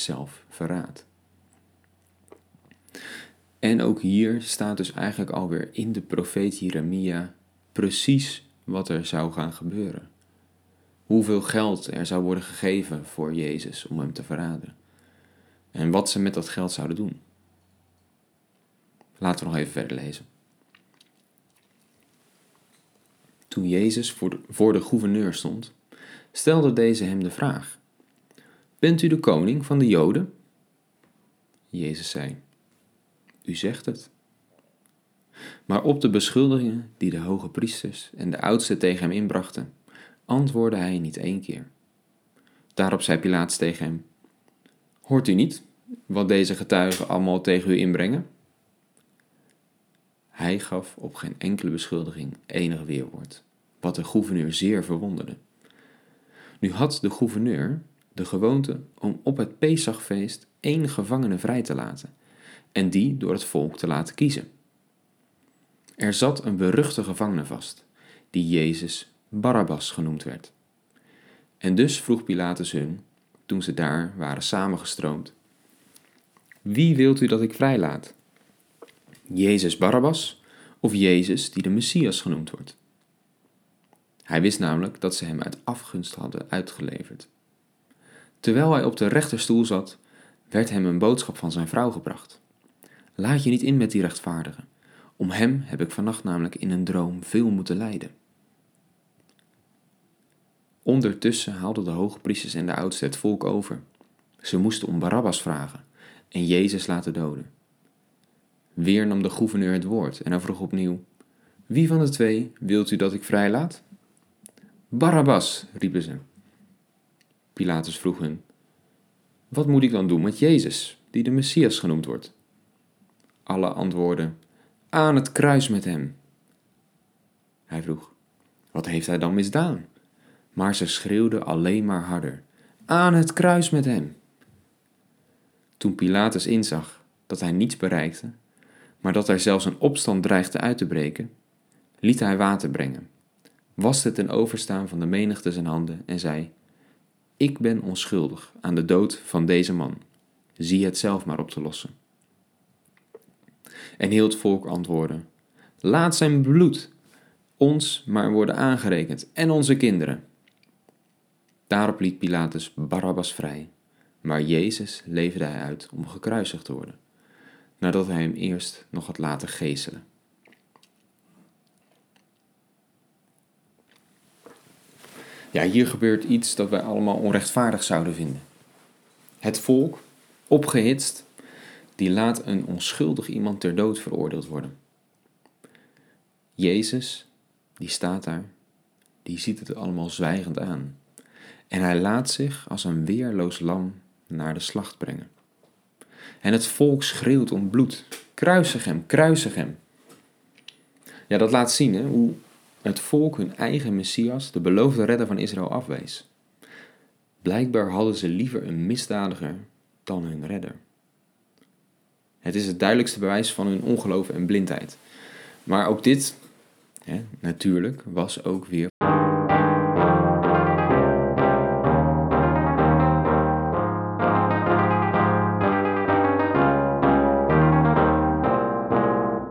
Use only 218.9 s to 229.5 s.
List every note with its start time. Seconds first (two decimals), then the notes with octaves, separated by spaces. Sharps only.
219.01 G2 D#3 G#3
219.49 G2 D#3 G#3 G4
219.96 F2 D#3 G3
220.43 F2 D#3 G3
220.55 F4
220.67 G4
220.78 G#4
220.89 C#2 C3 G3 G4
221.37 C#2 C3 G3 G4
221.84 D#2 C#3 G3
222.31 D#2 C#3 G3 C4
222.43 F4
222.56 D#4
222.66 C#4
222.78 D#2 D#3 G3 C4
222.88 C#4
223.00 C4
223.25 D#2 D#3 G3 C4
223.73 G#2 F3 G#3
224.19 G#2 F3 G#3 A#3
224.35 C4
224.51 D#4
224.66 G#2 F3 G#3 F4
224.79 G4
224.91 G#4
225.02 G4
225.13 G#2 F3 G#3 G4
225.61 G2 G3 G#4
225.72 G4
225.85 G#4
225.96 G4
226.08 G2 G3 D#4
226.24 C#4
226.39 D#4
226.55 C#2 C#3 G3 F4
227.02 C#2 C#3 G3
227.49 D#2 D#3 G3 G4
227.61 F4
227.72 C#4
227.85 A#3
227.96 D#2 D#3 G3 C4
228.43 C2 A#2 G#3 C4
228.91 C2 A#2 G#3